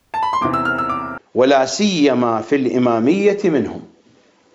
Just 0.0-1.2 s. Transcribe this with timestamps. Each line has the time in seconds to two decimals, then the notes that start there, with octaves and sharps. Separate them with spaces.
0.14 A5
0.23 B5
0.33 C6
0.41 E2 C3 E3 D6
0.54 E6
0.65 F6
0.78 E6
0.89 D6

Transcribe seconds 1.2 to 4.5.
ولا سيما في الإمامية منهم.